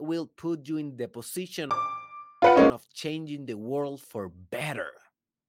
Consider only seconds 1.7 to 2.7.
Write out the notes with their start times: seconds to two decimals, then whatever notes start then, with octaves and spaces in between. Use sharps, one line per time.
1.71 D6
2.42 F4 B4 F#5
2.56 G#3 A#3 C#4 D#4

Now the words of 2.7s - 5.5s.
of changing the world for better